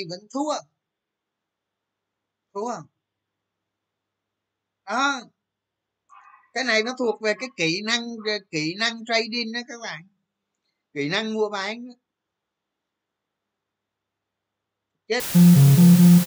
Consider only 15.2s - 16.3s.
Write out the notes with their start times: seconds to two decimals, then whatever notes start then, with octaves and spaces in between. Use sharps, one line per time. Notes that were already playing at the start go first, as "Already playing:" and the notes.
15.34 F3
15.55 C#3
15.77 F3
15.98 F3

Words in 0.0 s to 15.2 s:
vẫn thua. Thua đó. Cái này nó thuộc về cái kỹ năng kỹ năng trading đó các bạn. Kỹ năng mua bán đó. chứ